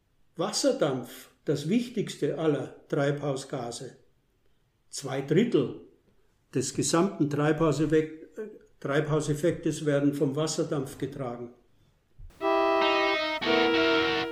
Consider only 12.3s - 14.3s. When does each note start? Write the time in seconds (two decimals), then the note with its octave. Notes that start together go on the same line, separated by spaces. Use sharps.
12.43 E4 G4 D#5 E5
12.82 D#4
13.43 A3 B3 E4 F#4 A4 A#4
13.75 F#4 E5 F6